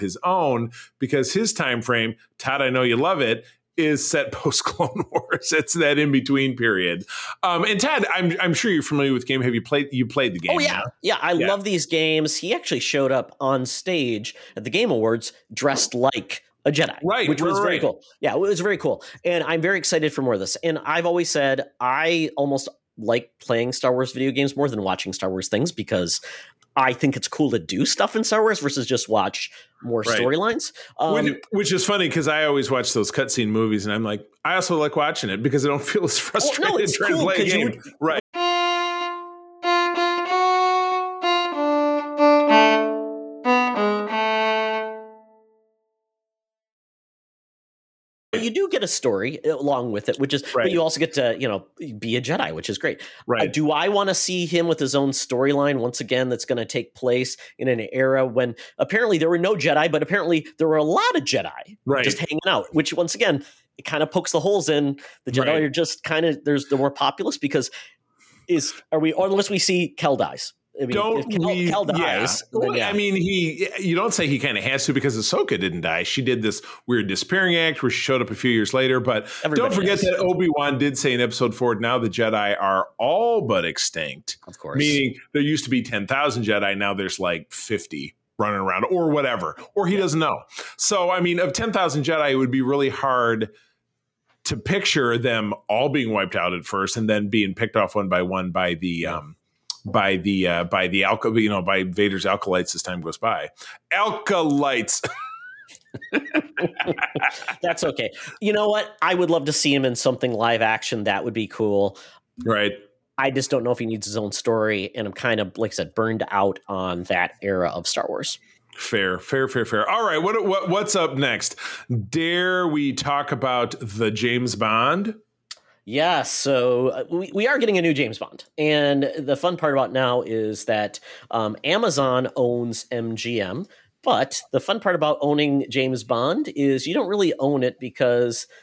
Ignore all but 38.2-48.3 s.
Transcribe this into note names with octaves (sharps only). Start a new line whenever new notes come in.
F4
F4
F4
F#4
F4
D4
D4
A3
B3
G#3
A3